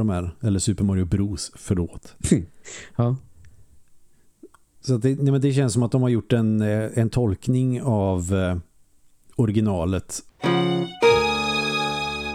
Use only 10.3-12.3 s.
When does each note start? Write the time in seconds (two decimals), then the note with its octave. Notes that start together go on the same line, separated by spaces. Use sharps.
10.44 C#3 F3 F#5
11.02 D2 A#4 G#5 D#6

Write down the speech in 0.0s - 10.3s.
de här, eller Super Mario Bros, förlåt. Ja. Så det, nej, men det känns som att de har gjort en, eh, en tolkning av eh, originalet